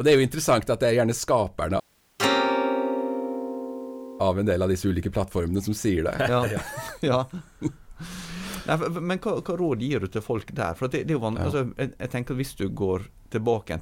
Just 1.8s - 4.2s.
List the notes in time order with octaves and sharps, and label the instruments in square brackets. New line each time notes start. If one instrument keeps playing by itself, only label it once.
[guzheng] A#3 C4 C#4 F4 G4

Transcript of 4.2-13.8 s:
av en del av disse ulike plattformene som sier det. Ja, ja. Nei, men hva, hva, råd gir du til folk der? For det, det er jo vanlig, ja. altså, jeg, jeg, tenker Hvis du går tilbake